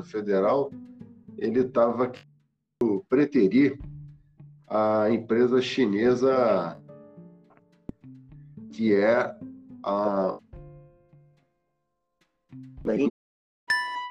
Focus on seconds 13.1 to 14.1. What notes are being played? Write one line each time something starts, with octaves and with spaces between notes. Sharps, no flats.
B5 A6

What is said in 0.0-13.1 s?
federal ele estava preterir a empresa chinesa que é a em